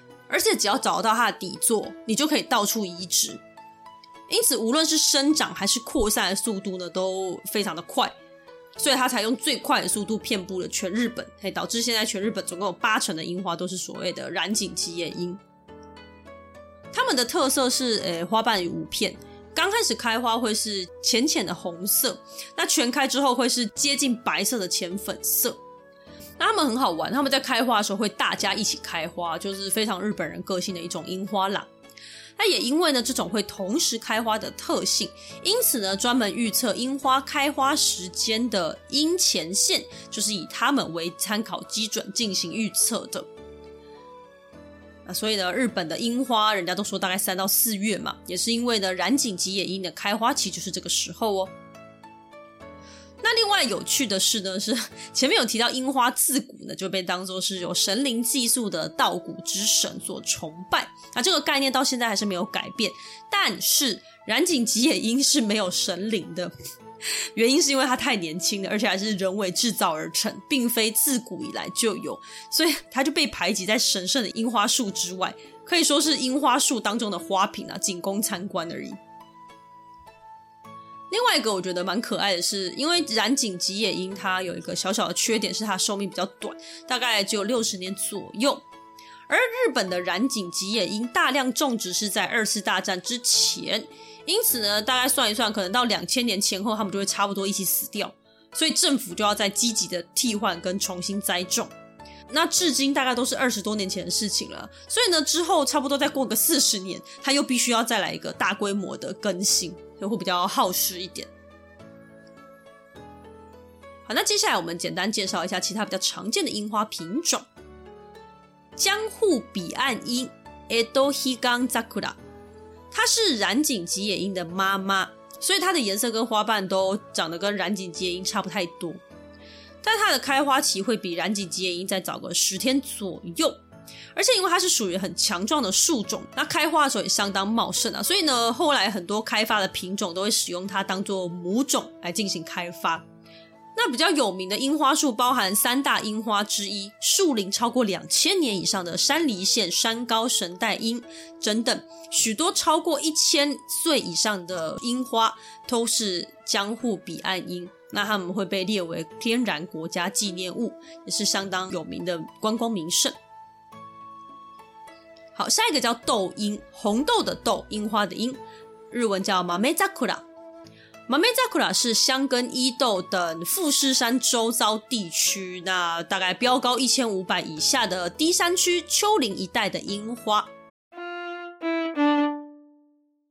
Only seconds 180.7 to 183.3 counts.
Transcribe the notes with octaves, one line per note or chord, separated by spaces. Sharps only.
F4
E4
D4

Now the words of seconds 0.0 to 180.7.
而且只要找到它的底座，你就可以到处移植。因此，无论是生长还是扩散的速度呢，都非常的快。所以它才用最快的速度遍布了全日本，嘿，导致现在全日本总共有八成的樱花都是所谓的染井吉野樱。它们的特色是，诶，花瓣有五片，刚开始开花会是浅浅的红色，那全开之后会是接近白色的浅粉色。那它们很好玩，它们在开花的时候会大家一起开花，就是非常日本人个性的一种樱花啦。它也因为呢，这种会同时开花的特性，因此呢，专门预测樱花开花时间的樱前线，就是以它们为参考基准进行预测的。那所以呢，日本的樱花，人家都说大概三到四月嘛，也是因为呢，染井吉野樱的开花期就是这个时候哦。那另外有趣的是呢，是前面有提到樱花自古呢就被当作是有神灵祭祀的稻谷之神所崇拜，那这个概念到现在还是没有改变。但是染井吉野樱是没有神灵的，原因是因为它太年轻了，而且还是人为制造而成，并非自古以来就有，所以它就被排挤在神圣的樱花树之外，可以说是樱花树当中的花瓶啊，仅供参观而已。另外一个我觉得蛮可爱的是，因为染井吉野樱它有一个小小的缺点，是它寿命比较短，大概只有六十年左右。而日本的染井吉野樱大量种植是在二次大战之前，因此呢，大概算一算，可能到两千年前后，它们就会差不多一起死掉，所以政府就要再积极的替换跟重新栽种。那至今大概都是二十多年前的事情了，所以呢，之后差不多再过个四十年，它又必须要再来一个大规模的更新。就会比较耗时一点。好，那接下来我们简单介绍一下其他比较常见的樱花品种。江户彼岸樱 （Edo Higan Zakura），它是染井吉野樱的妈妈，所以它的颜色跟花瓣都长得跟染井吉野樱差不太多。但它的开花期会比染井吉野樱再早个十天左右。而且因为它是属于很强壮的树种，那开花的时候也相当茂盛啊，所以呢，后来很多开发的品种都会使用它当做母种来进行开发。那比较有名的樱花树包含三大樱花之一，树龄超过两千年以上的山梨县山高神代樱等等，许多超过一千岁以上的樱花都是江户彼岸樱，那它们会被列为天然国家纪念物，也是相当有名的观光名胜。好，下一个叫豆樱，红豆的豆，樱花的樱，日文叫豆桜。豆桜是箱根、伊豆等富士山周遭地区，那大概标高一千五百以下的低山区、丘陵一带的樱花。